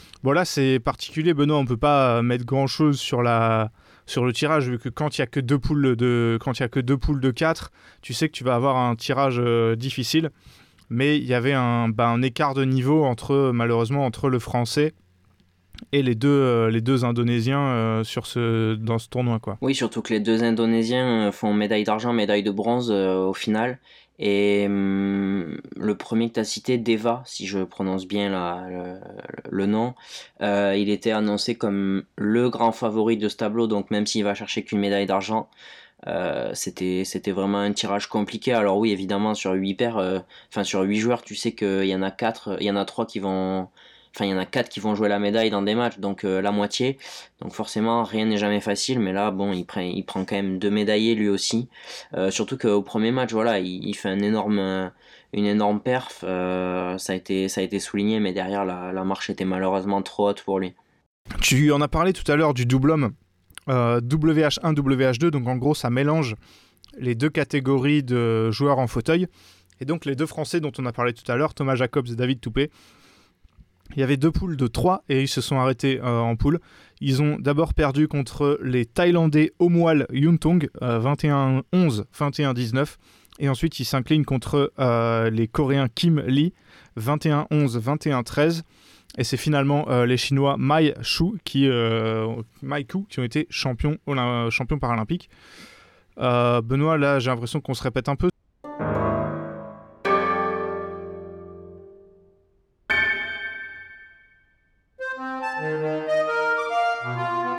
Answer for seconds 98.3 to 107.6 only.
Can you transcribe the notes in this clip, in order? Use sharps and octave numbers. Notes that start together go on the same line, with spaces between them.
D4
D#2 G#2 D#3
E4 C#5 D#5
F2 G3 G4 A4 C#5
G6 A6 C#7
C5
C4
A5
D#3
D#3
D#5
A#4
D6
F5
B2
F4
B3